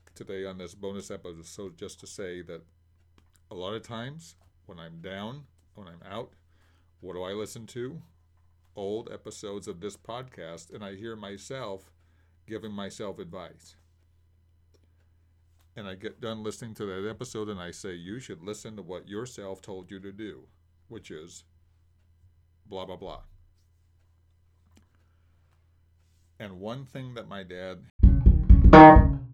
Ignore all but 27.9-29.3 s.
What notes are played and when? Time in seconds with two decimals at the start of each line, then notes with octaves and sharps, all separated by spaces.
28.03 C#3
28.26 D#3
28.49 C#3
28.64 C#3
28.73 D#3
28.96 C#3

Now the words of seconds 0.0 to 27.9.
today on this bonus episode so just to say that a lot of times when I'm down, when I'm out, what do I listen to? Old episodes of this podcast, and I hear myself giving myself advice. And I get done listening to that episode and I say, You should listen to what yourself told you to do, which is blah, blah, blah. And one thing that my dad